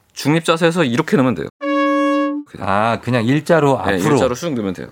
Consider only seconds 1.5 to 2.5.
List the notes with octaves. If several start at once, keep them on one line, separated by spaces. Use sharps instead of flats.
D4 C#5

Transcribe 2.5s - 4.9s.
그냥. 아, 그냥 일자로 예, 앞으로. 일자로 쑥 넣으면 돼요.